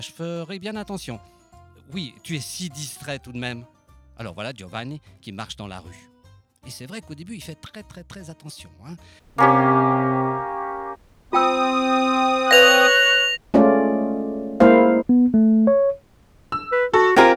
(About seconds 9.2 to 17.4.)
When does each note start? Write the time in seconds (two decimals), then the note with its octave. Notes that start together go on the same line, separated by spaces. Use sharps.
9.38 C3 A#3 C#4 G4
11.33 C4 F4 G5 D#6 E6
12.51 B4 C#5 D5 F5 F#6 A#6 F7
13.54 G#3 A3 C#4 F4 D5
14.60 G#3 A#3 E4 C5 F5
15.09 B3
15.34 A3
15.67 C#5
16.52 E6
16.72 B4
16.94 F#4 A4
17.16 C4 F4 G4 A#4 G#5 A#5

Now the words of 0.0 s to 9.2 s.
je ferai bien attention. Oui, tu es si distrait tout de même. Alors voilà Giovanni qui marche dans la rue. Et c'est vrai qu'au début, il fait très très très attention. Hein.